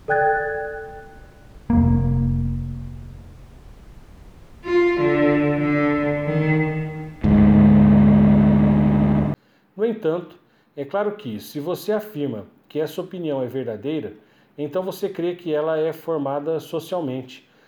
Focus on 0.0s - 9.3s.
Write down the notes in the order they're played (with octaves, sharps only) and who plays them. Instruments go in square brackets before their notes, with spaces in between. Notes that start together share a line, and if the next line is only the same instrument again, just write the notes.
[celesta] A4 D5 G5 F#6 G#6 A6
[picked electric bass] F1 A#3
[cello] F4
D3
D3
D#3
[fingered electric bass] D2 G#2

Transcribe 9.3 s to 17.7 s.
No entanto, é claro que, se você afirma que essa opinião é verdadeira, então você crê que ela é formada socialmente,